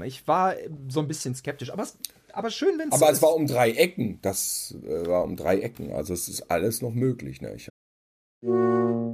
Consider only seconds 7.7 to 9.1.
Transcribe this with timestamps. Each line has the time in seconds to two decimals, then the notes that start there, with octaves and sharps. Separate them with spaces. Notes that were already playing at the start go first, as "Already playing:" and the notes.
8.44 A#2 F#4